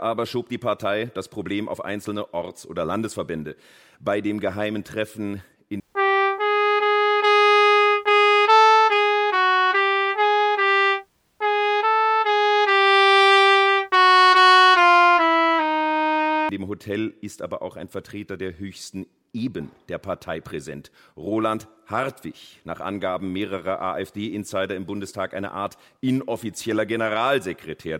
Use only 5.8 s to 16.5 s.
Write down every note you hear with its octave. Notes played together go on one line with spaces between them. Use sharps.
G4
G#4
G#4
G#4
G#4
A4
G#4
F#4
G4
G#4
G4
G#4
A4
G#4
G4
F#4
F#4
F4
E4
D#4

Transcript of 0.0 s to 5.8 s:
aber schob die Partei das Problem auf einzelne Orts- oder Landesverbände. Bei dem geheimen Treffen in